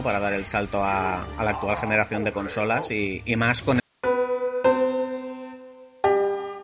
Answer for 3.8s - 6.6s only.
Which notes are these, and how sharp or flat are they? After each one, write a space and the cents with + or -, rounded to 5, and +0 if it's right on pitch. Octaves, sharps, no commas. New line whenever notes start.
B3 +30 B4 +0
C4 -35 C5 -15 A5 +40
G3 +20 G4 +20 D5 +45